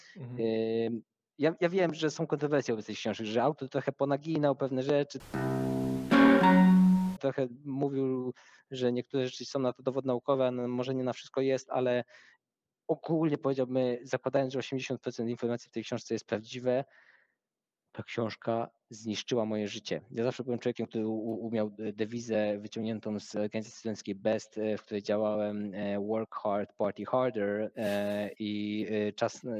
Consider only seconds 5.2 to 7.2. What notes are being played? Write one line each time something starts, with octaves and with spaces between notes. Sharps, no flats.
C2
G3 A#3 C#4 C5 C#5
F#3 A#5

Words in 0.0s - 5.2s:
Mhm ja, ja wiem, że są kontrowersje wobec tej książki, że autor trochę ponaginał pewne rzeczy,